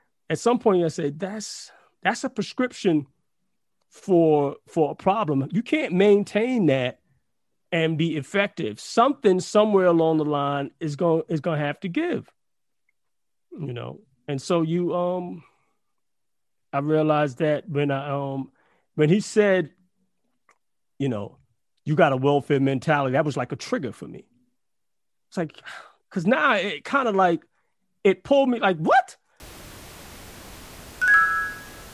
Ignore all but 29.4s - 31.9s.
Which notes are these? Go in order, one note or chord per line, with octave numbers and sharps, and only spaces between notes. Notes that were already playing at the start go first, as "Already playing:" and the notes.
F#6
G#6
E6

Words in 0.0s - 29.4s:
At some point I said, that's that's a prescription for for a problem. You can't maintain that and be effective. Something somewhere along the line is going is going to have to give. You know, and so you um, I realized that when I um when he said, you know, you got a welfare mentality, that was like a trigger for me. It's like, because now it kind of like it pulled me like what